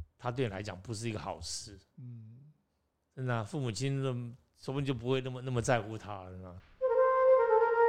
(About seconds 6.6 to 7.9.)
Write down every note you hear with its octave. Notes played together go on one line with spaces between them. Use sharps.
C5
A#4
C5
C5
A#4
A4
A#4
A#4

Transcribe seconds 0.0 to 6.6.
他对你来讲不是一个好事。嗯，真的，父母亲说说不定就不会那么那么在乎他了。